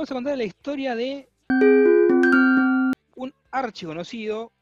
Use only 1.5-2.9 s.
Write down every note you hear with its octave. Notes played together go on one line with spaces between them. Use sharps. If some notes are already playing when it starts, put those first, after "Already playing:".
Already playing: C4 G6
G#4
F4
C4
G6
C4 F6
C4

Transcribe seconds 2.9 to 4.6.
un archiconocido